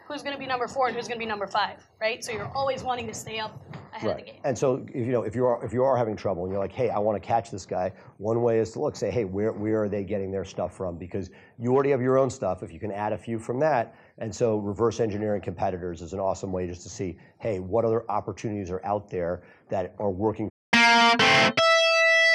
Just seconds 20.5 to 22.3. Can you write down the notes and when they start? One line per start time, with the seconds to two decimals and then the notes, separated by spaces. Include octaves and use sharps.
20.74 A#3
21.20 A3 C4
21.58 E5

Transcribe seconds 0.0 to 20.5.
Who's going to be number four and who's going to be number five, right? So you're always wanting to stay up ahead of the game. And so, if you know, if you are if you are having trouble and you're like, hey, I want to catch this guy, one way is to look, say, hey, where where are they getting their stuff from? Because you already have your own stuff. If you can add a few from that, and so reverse engineering competitors is an awesome way just to see, hey, what other opportunities are out there that are working